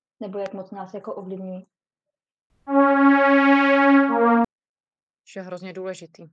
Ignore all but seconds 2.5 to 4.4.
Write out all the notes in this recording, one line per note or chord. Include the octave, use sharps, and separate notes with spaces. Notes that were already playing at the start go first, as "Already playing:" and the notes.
C#4
C#4
A#3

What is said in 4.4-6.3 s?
Že je hrozně důležitý.